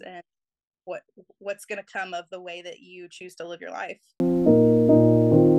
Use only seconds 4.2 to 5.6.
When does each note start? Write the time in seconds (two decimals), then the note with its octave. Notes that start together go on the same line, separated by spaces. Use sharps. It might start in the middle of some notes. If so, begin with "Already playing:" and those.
Already playing: F3 C4 F4
4.46 A#2 A#3 D#4
4.89 A#2 A#3 D#4
5.31 D#3 C4 F4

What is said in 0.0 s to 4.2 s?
and what what's going to come of the way that you choose to live your life